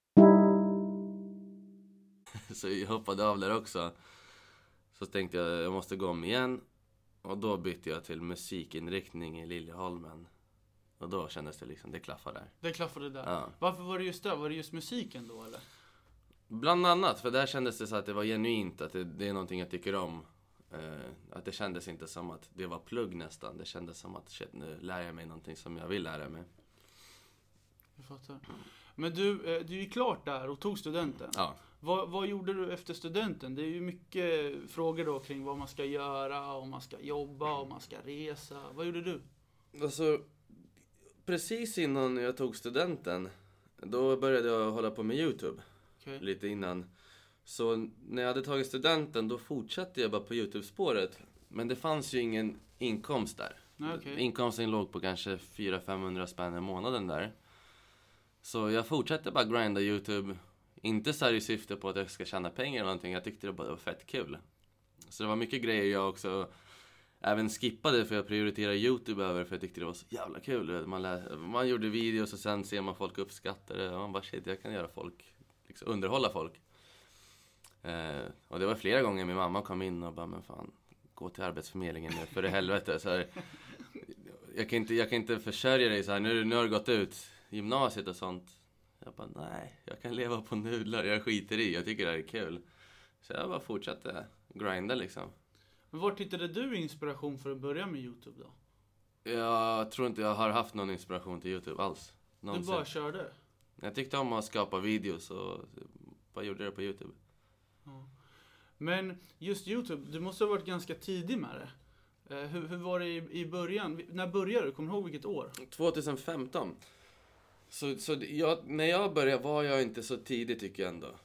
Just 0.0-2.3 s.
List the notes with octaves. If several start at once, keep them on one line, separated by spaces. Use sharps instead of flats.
G3 D#4 E4